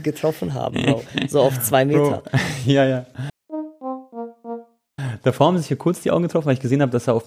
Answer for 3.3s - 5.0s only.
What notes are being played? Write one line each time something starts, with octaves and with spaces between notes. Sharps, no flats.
D#4
C4
A#3
A#3